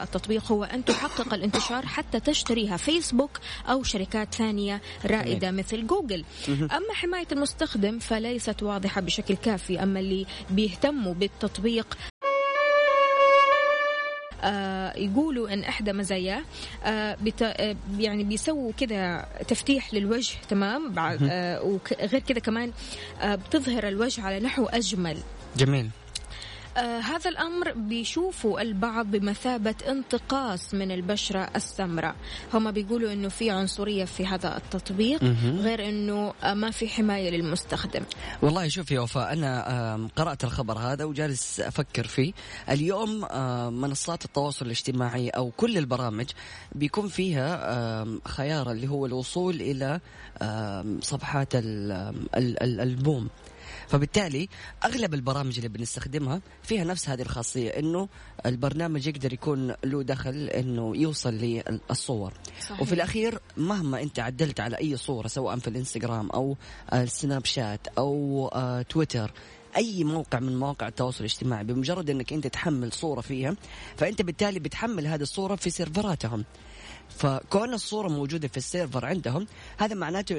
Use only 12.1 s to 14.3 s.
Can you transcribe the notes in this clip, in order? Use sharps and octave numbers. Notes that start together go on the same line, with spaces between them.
C#5
D5
C#5
C#5
D5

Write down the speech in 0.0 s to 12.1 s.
التطبيق هو أن تحقق الانتشار حتى تشتريها فيسبوك أو شركات ثانية رائدة مثل جوجل. أما حماية المستخدم فليست واضحة بشكل كافي. أما اللي بيهتموا بالتطبيق